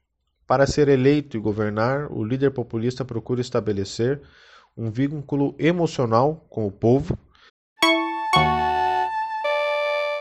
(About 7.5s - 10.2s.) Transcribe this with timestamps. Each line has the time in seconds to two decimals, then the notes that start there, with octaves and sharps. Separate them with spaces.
7.82 E4 A5 C#6
8.33 D#2 F#4 C#6
9.45 D5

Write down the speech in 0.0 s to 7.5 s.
Para ser eleito e governar, o líder populista procura estabelecer um vínculo emocional com o povo